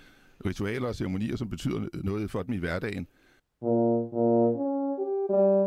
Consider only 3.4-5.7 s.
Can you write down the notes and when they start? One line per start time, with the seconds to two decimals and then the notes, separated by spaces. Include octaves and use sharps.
3.62 A#2
4.12 A#2
4.55 C#4
4.98 G4
5.29 G3